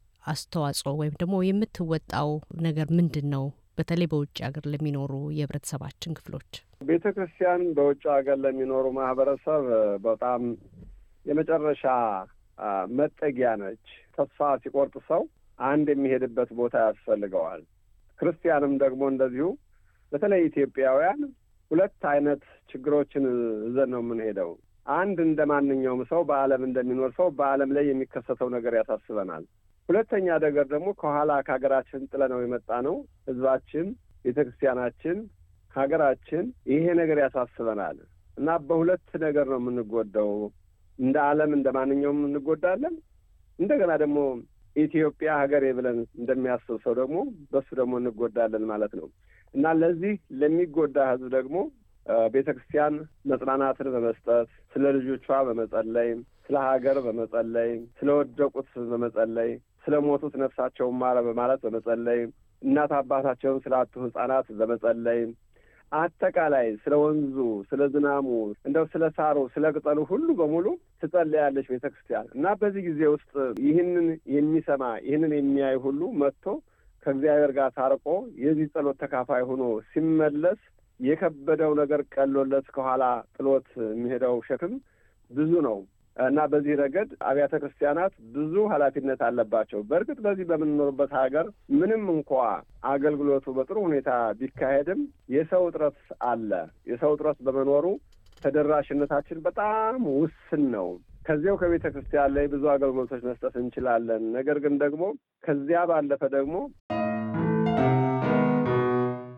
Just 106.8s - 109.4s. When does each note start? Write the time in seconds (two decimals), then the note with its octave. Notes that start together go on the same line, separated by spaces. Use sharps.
106.90 A2 D#5 F5
107.34 E3 A3
107.66 F5
107.77 C3 E5 F#5
108.22 D#3 G#3 B3
108.65 B2